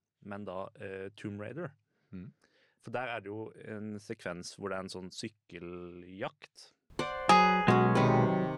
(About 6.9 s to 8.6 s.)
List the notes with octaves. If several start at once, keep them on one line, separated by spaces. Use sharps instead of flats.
C5 D5 F#5
F#3 G#4 B4 A#5
B1 F#3 G#3 C#4 F#4
C3 D#3 F#3 B4